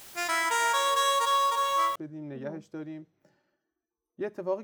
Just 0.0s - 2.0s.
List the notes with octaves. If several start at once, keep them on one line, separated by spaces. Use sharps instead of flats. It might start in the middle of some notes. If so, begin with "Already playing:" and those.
F4
E4
A#4
C#5
C#5
A#4
C#5
A#4
C#5
E4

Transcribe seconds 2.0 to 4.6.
بدیم نگهش داریم. یه اتفاقی